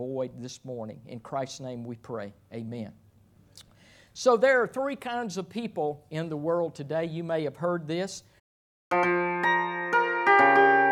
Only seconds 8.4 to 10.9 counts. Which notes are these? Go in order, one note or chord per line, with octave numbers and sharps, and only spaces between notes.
F3
F3
A#5
A#4
G4
C#3
G4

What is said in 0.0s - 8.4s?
void this morning. In Christ's name we pray. Amen. So, there are three kinds of people in the world today. You may have heard this.